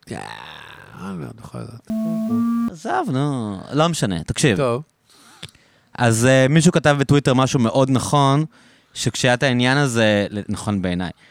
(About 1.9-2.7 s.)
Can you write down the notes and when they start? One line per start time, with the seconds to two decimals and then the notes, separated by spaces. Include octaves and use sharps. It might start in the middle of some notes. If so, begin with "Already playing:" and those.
Already playing: A3
2.05 E3
2.28 A2 A#3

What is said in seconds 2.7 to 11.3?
עזוב, נו, לא משנה, תקשיב. טוב. אז uh, מישהו כתב בטוויטר משהו מאוד נכון, שכשהיה את העניין הזה, נכון בעיניי,